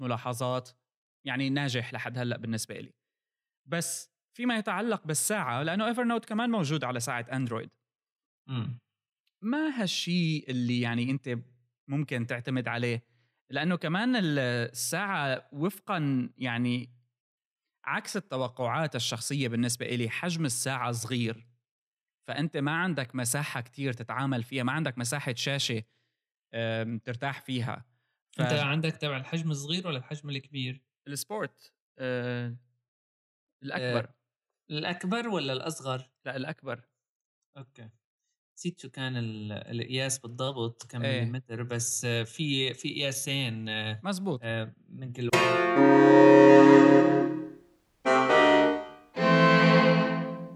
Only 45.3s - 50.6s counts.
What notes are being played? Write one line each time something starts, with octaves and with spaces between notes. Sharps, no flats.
F3 A3 F#4
C#3 C#4 D#4
C3 A3 C4
D2 D3 F#4 G4 A#4 D#5
E3 F3 A3 C4 E4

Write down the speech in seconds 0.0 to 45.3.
ملاحظات يعني ناجح لحد هلأ بالنسبة لي بس فيما يتعلق بالساعة لأنه Evernote كمان موجود على ساعة Android ما هالشيء اللي يعني أنت ممكن تعتمد عليه؟ لأنه كمان الساعة وفقا يعني عكس التوقعات الشخصية بالنسبة لي حجم الساعة صغير. فأنت ما عندك مساحة كتير تتعامل فيها ما عندك مساحة شاشة ترتاح فيها. ف... أنت عندك تبع الحجم الصغير ولا الحجم الكبير؟ ال Sport أه... الأكبر. أه... الأكبر ولا الأصغر؟ لا الأكبر. okay. نسيت شو كان القياس بالضبط كم إيه. متذكر بس في في قياسين آه، مزبوط. آه، من كل